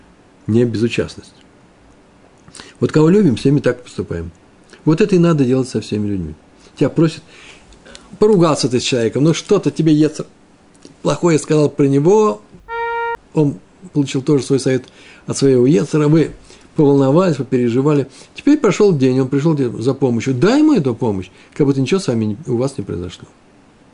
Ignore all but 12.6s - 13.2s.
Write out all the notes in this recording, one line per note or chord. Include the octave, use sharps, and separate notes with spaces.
A#4